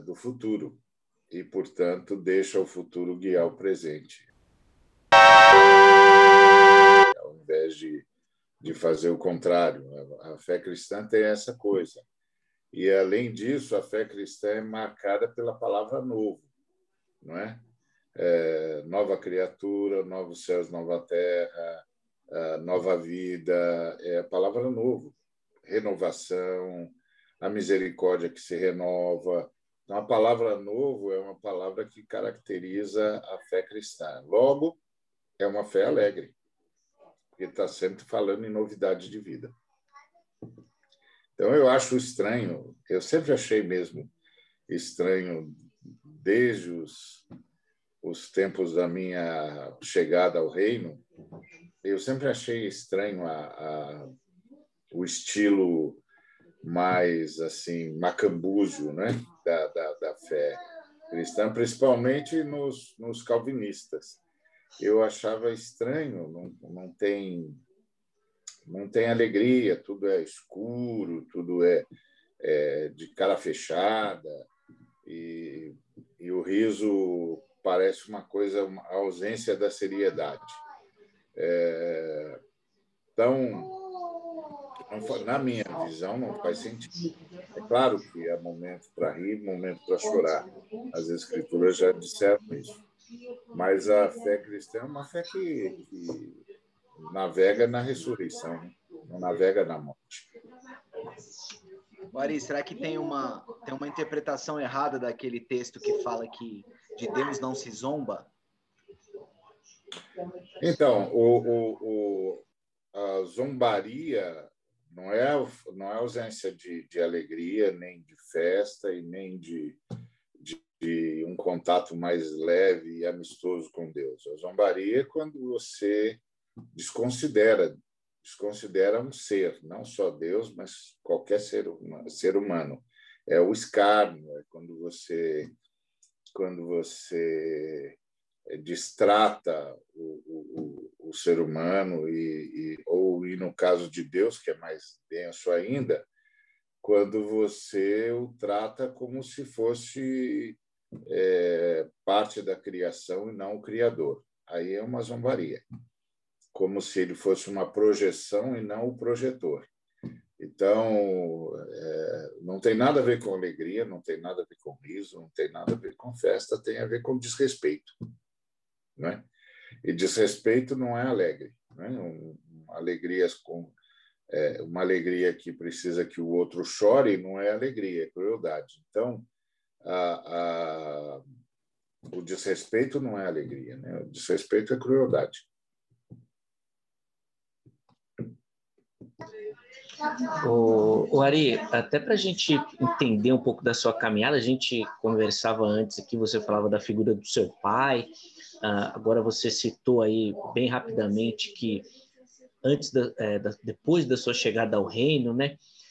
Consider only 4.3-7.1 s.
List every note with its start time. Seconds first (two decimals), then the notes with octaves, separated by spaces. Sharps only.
5.12 C#5 E5 G5 A#5
5.52 G4 B4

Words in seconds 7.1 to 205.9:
ao invés de, de fazer o contrário. A fé cristã tem essa coisa. E, além disso, a fé cristã é marcada pela palavra novo, não é? é nova criatura, novos céus, nova terra, nova vida, é a palavra novo renovação, a misericórdia que se renova. Então, a palavra novo é uma palavra que caracteriza a fé cristã. Logo, é uma fé alegre, porque está sempre falando em novidade de vida. Então, eu acho estranho, eu sempre achei mesmo estranho, desde os, os tempos da minha chegada ao reino, eu sempre achei estranho a, a o estilo mais assim macambujo né? da, da, da fé cristã, principalmente nos, nos calvinistas. Eu achava estranho, não, não tem não tem alegria, tudo é escuro, tudo é, é de cara fechada e, e o riso parece uma coisa, uma ausência da seriedade. É, então, não, na minha visão, não faz sentido. É claro que há momento para rir, momento para chorar. As escrituras já disseram isso. Mas a fé cristã é uma fé que, que navega na ressurreição, né? não navega na morte. Ari, será que tem uma, tem uma interpretação errada daquele texto que fala que de Deus não se zomba? Então, o, o, o a zombaria não é, não é ausência de, de alegria, nem de festa e nem de, de, de, um contato mais leve e amistoso com Deus. A zombaria é quando você desconsidera, desconsidera um ser, não só Deus, mas qualquer ser, ser humano. É o escárnio, é quando você quando você distrata o, o, o ser humano e, e, ou e no caso de Deus que é mais denso ainda quando você o trata como se fosse é, parte da criação e não o criador. Aí é uma zombaria. Como se ele fosse uma projeção e não o projetor. Então é, não tem nada a ver com alegria não tem nada a ver com riso não tem nada a ver com festa tem a ver com desrespeito né? E desrespeito não é alegre, né? Uma alegria com é, uma alegria que precisa que o outro chore não é alegria, é crueldade. Então, a, a, o desrespeito não é alegria, né? O desrespeito é crueldade. O, o Ari, até para a gente entender um pouco da sua caminhada, a gente conversava antes aqui, você falava da figura do seu pai, uh, agora você citou aí bem rapidamente que antes da, é, da, depois da sua chegada ao reino, né?